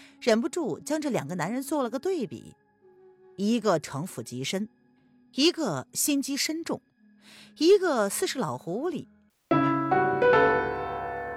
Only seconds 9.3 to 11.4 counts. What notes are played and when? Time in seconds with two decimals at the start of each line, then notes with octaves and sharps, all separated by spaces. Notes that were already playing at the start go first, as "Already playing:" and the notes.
9.51 C#3 E4
9.91 G3 F#4
10.22 B4
10.33 C#2 A4